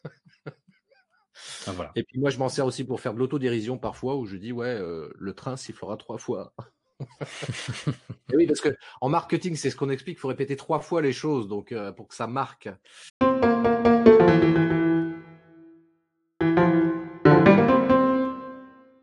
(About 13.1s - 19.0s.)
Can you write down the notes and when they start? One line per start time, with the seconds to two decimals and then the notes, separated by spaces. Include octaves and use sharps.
13.21 C4
13.42 A#3
13.64 A#3
13.85 A#3
14.06 A3
14.20 F3
14.28 E3
14.42 E3
14.56 E3
14.70 E3
16.41 E3
16.57 F3
16.61 E3
17.25 D3
17.31 F3
17.36 E3
17.46 G3
17.58 A#3
17.68 C4
17.89 C4